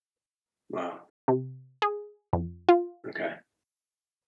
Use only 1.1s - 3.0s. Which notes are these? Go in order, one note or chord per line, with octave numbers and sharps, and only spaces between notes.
C3
G#4
F2
F4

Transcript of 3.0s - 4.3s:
Okay.